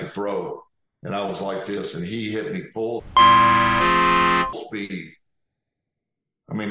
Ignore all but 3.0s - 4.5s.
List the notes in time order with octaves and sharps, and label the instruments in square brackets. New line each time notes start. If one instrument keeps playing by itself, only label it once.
[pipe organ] A#2 G3 B3 E4 [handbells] C6
[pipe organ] F3 A3 C4 F4 G#4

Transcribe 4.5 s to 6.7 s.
speed. I mean,